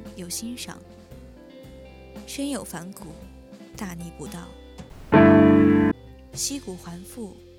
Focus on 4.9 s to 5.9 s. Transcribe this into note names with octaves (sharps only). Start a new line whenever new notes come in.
G2 D3 A3 E4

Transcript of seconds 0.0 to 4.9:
又欣赏。身有反骨，大逆不道，